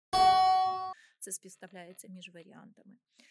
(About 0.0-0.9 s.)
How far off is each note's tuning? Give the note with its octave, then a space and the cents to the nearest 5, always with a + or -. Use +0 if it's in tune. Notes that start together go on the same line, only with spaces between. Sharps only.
F#4 +20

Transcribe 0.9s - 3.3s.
це співставляється між варіантами.